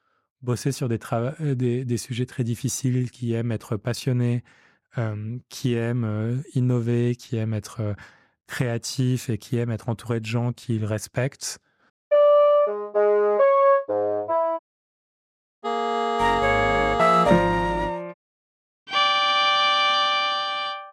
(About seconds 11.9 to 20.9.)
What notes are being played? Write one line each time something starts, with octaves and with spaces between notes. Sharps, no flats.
D5
G#3
G#3
C#5
G#2
E4
A#3 G#4
F#1 A#5
G#1 C#5
F3 E5 E6
G#1 F3 D5 A#5
D5 G5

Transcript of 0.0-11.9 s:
bosser sur des, euh, des, des, sujets très difficiles, qui aiment être passionnés, euh, qui aiment innover, qui aiment être créatifs et qui aiment être entourés de gens qu'ils respectent,